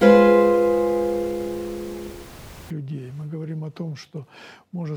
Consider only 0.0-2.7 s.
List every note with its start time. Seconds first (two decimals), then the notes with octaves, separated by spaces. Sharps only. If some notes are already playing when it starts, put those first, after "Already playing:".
0.01 G#3 F4 G#4 B4 C5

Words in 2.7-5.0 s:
людей, мы говорим о том, что можно